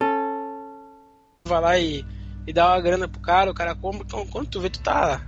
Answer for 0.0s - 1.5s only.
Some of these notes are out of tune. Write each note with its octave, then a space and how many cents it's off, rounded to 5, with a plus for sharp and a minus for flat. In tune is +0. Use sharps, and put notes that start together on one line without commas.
C#4 -20 A4 +0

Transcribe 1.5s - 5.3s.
vai lá e, e dá uma grana pro cara, o cara compra. Então, quando tu vê, tu tá.